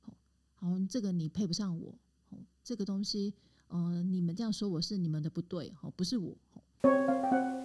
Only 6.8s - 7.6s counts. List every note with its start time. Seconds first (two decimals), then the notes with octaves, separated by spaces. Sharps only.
6.84 C4 C#5
7.08 C4 F5
7.23 G5
7.32 C4 F#5